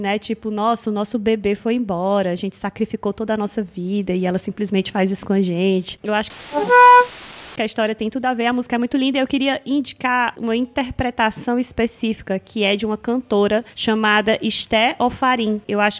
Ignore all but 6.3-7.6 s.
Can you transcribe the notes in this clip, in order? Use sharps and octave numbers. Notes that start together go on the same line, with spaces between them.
D4
G#4
F#3
B4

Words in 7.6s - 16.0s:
que a história tem tudo a ver, a música é muito linda e eu queria indicar uma interpretação específica que é de uma cantora chamada Esté Ofarim. Eu acho